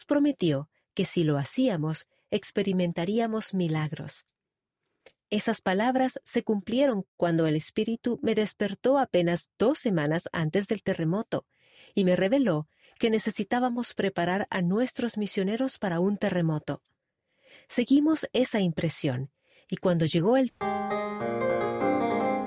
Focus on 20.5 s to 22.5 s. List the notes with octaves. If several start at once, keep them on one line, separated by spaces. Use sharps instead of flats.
G#3 G4
G#3 D#5
A#2
C5
A#2
G#4
G2 C4
A#3
G#3
C4